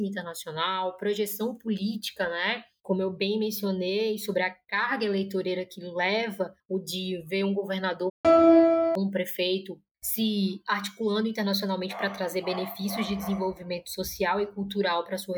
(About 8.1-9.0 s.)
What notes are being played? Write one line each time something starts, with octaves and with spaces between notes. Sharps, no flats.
E4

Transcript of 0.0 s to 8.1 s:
internacional, projeção política, né? Como eu bem mencionei, sobre a carga eleitoreira que leva o de ver um governador,